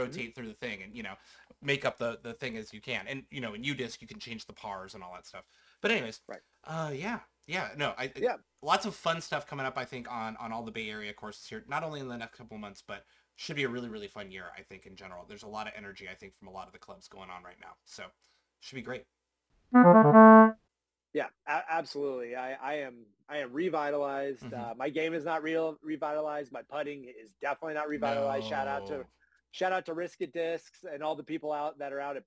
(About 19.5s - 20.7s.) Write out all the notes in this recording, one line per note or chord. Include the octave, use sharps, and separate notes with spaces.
B3
F3
A3
D3
A3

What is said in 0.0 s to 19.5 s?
rotate mm-hmm. through the thing and you know make up the the thing as you can. And you know in UDisc you can change the pars and all that stuff. But anyways, right? Uh, yeah, yeah, no, I yeah, lots of fun stuff coming up. I think on on all the Bay Area courses here, not only in the next couple of months, but should be a really really fun year. I think in general, there's a lot of energy. I think from a lot of the clubs going on right now. So should be great.